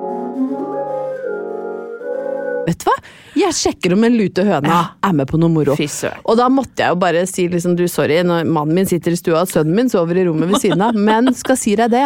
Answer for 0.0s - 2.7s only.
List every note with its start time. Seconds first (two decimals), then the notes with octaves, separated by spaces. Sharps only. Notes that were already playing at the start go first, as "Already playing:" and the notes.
Already playing: F#3 A3 C#4 F4 G#4
0.09 B3
0.35 C4
0.47 D3 G3 B3 C#4 D#4 G#4
0.60 G4
0.73 C#5
0.86 C5
1.17 B4
1.24 F#3 A#3 D#4 G#4 A#4
1.48 A4
1.61 A#4
1.99 F3 A#3 C#4 E4 G#4 B4
2.11 C5
2.20 B4
2.25 C5
2.38 B4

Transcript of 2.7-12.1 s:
Vet du hva? Jeg sjekker om en lute høna er med på noe moro. Fy. Og da måtte jeg jo bare si liksom, du, sorry, når mannen min sitter i stua og sønnen min sover i rommet ved siden av, men skal si deg det,